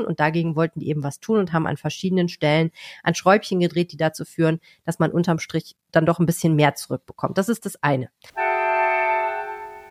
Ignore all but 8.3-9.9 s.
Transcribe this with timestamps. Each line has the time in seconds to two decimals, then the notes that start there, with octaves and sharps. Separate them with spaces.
8.37 F#4 G#4 E5 F#5 G5 A5